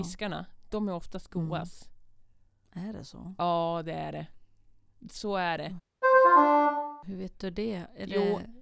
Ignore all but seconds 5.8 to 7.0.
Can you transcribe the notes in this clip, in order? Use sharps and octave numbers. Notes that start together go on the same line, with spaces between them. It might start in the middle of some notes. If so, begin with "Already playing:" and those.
C5
C5
F4
D4